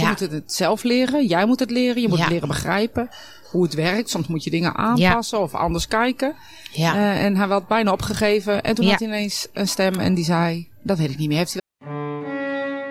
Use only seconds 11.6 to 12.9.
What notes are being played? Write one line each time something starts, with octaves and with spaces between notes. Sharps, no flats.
D3
C#4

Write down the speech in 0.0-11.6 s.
Ja. Je moet het zelf leren, jij moet het leren, je moet Ja. het leren begrijpen hoe het werkt. Soms moet je dingen aanpassen of anders kijken. Ja. Eh, en hij had bijna opgegeven en toen Ja. had hij ineens een stem en die zei, dat weet ik niet meer, heeft hij